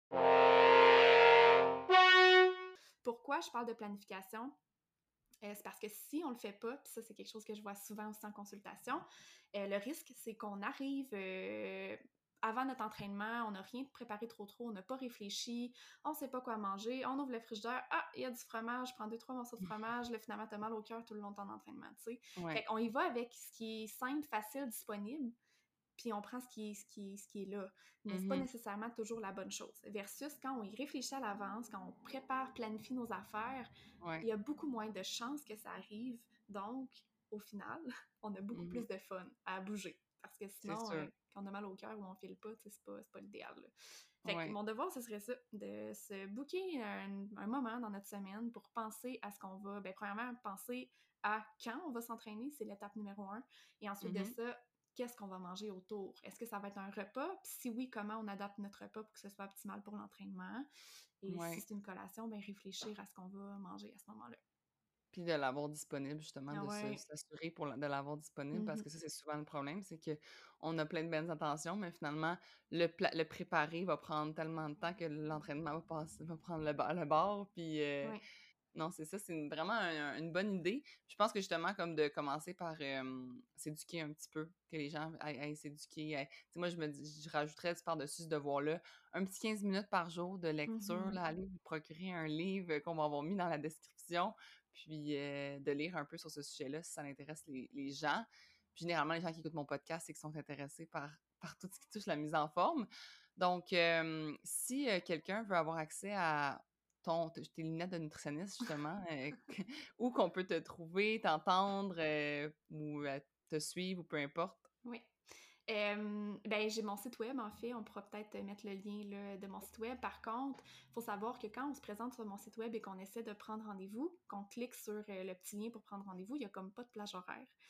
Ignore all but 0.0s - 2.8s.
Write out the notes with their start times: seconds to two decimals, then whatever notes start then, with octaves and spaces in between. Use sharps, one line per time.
0.13 F2 C3 A#4
1.89 F#4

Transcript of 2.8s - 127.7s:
Pourquoi je parle de planification? Euh, c'est parce que si on le fait pas, puis ça, c'est quelque chose que je vois souvent aussi en consultation, euh, le risque, c'est qu'on arrive euh, avant notre entraînement, on n'a rien préparé trop trop, on n'a pas réfléchi, on ne sait pas quoi manger, on ouvre le frigidaire, ah, il y a du fromage, je prends deux, trois morceaux de fromage, là, finalement, t'as mal au cœur tout le long de ton entraînement, tu sais. on y va avec ce qui est simple, facile, disponible, puis on prend ce qui est, ce qui ce qui est là. Mais c'est pas Mhm. nécessairement toujours la bonne chose. Versus quand on y réfléchit à l'avance, quand on prépare, planifie nos affaires, il Ouais. y a beaucoup moins de chances que ça arrive. Donc, au final, on a beaucoup Mhm. plus de fun à bouger. Parce que sinon, euh, quand on a mal au cœur ou on file pas, c'est pas, pas l'idéal. Fait Ouais. que mon devoir, ce serait ça, de se booker un, un moment dans notre semaine pour penser à ce qu'on va. Ben, premièrement, penser à quand on va s'entraîner, c'est l'étape numéro un. Et ensuite de Mhm. ça, qu'est-ce qu'on va manger autour? Est-ce que ça va être un repas? Puis si oui, comment on adapte notre repas pour que ce soit optimal pour l'entraînement? Et Ouais. si c'est une collation, ben réfléchir à ce qu'on va manger à ce moment-là. Puis de l'avoir disponible, justement, Ah de s'assurer pour la- de l'avoir disponible, parce Mhm. que ça, c'est souvent le problème, c'est que on a plein de bonnes intentions, mais finalement, le, pla- le préparer va prendre tellement de temps que l'entraînement va, passer, va prendre le, le bord, puis euh, Ouais. Non, c'est ça, c'est vraiment un- une bonne idée. Je pense que justement, comme de commencer par euh, s'éduquer un petit peu, que les gens aillent, s'éduquer. aillent- moi, je me dis, je rajouterais par-dessus ce devoir-là un petit 15 minutes par jour de lecture, Mhm. là, aller vous procurer un livre qu'on va avoir mis dans la description, puis euh, de lire un peu sur ce sujet-là si ça intéresse les, les gens. Puis généralement, les gens qui écoutent mon podcast, c'est qu'ils sont intéressés par, par tout ce qui touche la mise en forme. Donc, euh, si quelqu'un veut avoir accès à ton, tes lunettes de nutritionniste, justement, euh, où qu'on peut te trouver, t'entendre euh, ou euh, te suivre ou peu importe? Oui. Ben, j'ai mon site web, en fait. On pourra peut-être mettre le lien là, de mon site web. Par contre, il faut savoir que quand on se présente sur mon site web et qu'on essaie de prendre rendez-vous, qu'on clique sur le petit lien pour prendre rendez-vous, il n'y a comme pas de plage horaire.